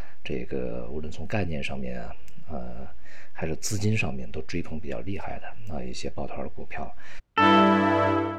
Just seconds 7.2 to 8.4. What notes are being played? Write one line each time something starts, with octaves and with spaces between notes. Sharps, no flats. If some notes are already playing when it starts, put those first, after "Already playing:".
G2 E4 A4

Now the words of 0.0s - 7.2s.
这个无论从概念上面啊，呃，还是资金上面都追捧比较厉害的啊，一些抱团的股票，